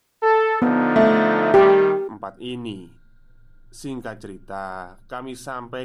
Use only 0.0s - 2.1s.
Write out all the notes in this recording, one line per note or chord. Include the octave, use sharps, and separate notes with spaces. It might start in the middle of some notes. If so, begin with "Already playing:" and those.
A4
D3 F3 B3 D#4
A3
D#3 G3 G4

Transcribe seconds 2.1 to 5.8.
4 ini. Singkat cerita, kami sampai